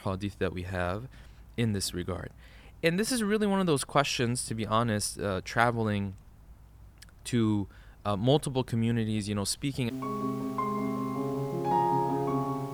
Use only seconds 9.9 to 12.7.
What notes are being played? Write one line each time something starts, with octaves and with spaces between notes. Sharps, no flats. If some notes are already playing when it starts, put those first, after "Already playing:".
Already playing: C3
G#3 C#6
C3
C3
G#3 C6
C3
C3
C#3
C#3
F3
G#5
F3 A#5
C#3
C#3
C3 C#6
C3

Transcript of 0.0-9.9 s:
hadith that we have in this regard. And this is really one of those questions to be honest uh, traveling to uh, multiple communities you know speaking